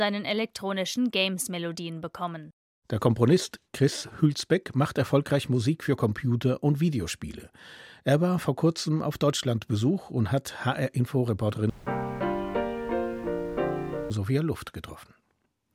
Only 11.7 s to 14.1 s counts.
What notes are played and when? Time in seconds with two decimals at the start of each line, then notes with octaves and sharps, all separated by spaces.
11.87 C3 G3 A#3 G4
12.21 G3 D4 F4
12.55 A#3 G4 A#4 D5
12.89 A#3 F4 C5
13.24 F3 D4 A#4
13.57 D3 F3 C4 G4 D5
13.92 D4 A#4